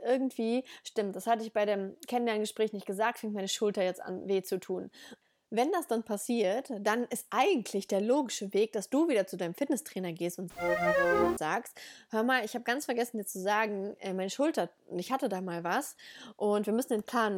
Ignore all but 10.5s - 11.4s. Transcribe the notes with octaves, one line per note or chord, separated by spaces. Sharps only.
F3 F5
D#5
F3 F5
D#5
F3 C#5
C5
D#2 G#4
F4